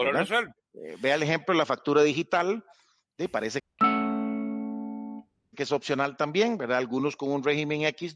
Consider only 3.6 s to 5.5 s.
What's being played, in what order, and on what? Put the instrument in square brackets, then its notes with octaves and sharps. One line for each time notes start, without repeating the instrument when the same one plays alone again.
[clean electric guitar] A3 C#4 F#5 [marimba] E6